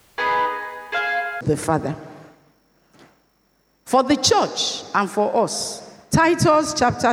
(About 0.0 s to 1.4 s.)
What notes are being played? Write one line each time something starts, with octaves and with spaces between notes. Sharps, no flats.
B3 D#4 G#4 B4
G#4 C5 F5 G#5